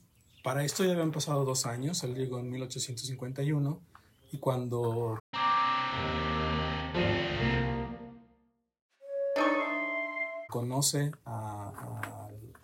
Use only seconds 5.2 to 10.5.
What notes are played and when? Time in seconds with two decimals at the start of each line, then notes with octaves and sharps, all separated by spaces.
5.34 C4 D4 A#5 D6 G#6
5.92 D#2
6.94 G#1 D2 F3 A3 C4 D5 D#7
7.35 C2 A#3
9.02 C#5
9.36 D4 D#4 A4 C#6
9.59 E5 C6